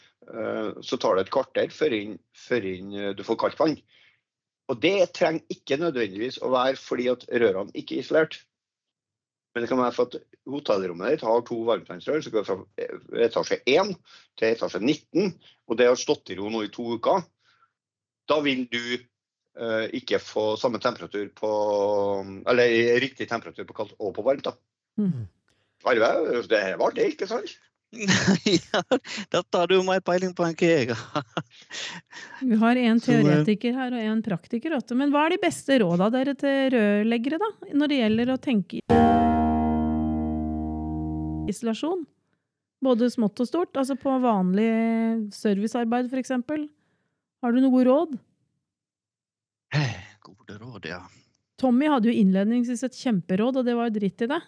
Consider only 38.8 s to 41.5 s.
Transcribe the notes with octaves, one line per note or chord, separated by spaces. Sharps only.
D#2 D#3